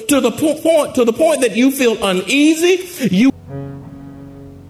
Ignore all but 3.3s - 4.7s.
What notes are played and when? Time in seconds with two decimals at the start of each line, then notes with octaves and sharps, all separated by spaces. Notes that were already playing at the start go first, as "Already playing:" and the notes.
Already playing: F#1 E2
3.46 C#3
3.85 C#3